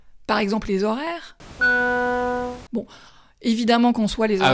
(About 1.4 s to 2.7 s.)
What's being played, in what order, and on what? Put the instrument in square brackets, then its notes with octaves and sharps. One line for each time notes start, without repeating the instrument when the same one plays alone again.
[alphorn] B3 [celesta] F#6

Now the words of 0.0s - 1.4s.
par exemple, les horaires.